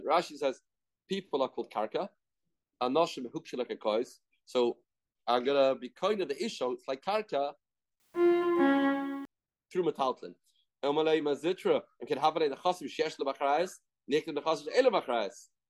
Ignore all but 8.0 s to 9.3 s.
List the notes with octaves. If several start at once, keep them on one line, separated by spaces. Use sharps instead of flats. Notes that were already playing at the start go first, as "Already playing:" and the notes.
F4
C#4